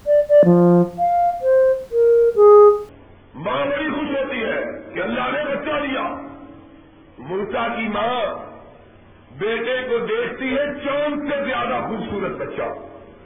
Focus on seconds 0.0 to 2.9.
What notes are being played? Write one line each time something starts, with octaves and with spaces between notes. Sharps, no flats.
D5
D5
F3
F5
C5
A#4
G#4